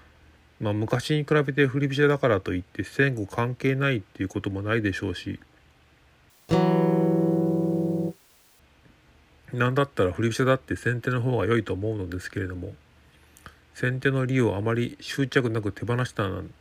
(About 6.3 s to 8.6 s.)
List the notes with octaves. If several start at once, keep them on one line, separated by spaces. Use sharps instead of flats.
G2 E3 F#3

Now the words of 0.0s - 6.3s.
まあ、昔に比べて振り飛車だからといって戦後関係ないっていうこともないでしょうし